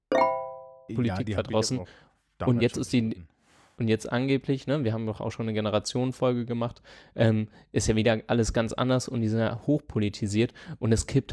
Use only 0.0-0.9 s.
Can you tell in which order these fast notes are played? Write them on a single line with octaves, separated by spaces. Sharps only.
C5 E5 G5 B5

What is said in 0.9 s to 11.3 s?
Ja, politikverdrossen. damals Und jetzt ist die-. Und jetzt angeblich, ne, wir haben doch auch schon eine Generationenfolge gemacht, ähm, ist ja wieder alles ganz anders und die sind ja hochpolitisiert und es kippt